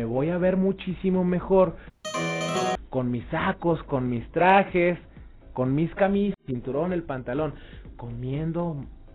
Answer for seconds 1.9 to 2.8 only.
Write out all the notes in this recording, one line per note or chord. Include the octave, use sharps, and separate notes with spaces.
D#5
E2 C5 D5
D#5
E5
B2 F#3 C#5 D#5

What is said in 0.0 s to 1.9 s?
voy a ver muchísimo mejor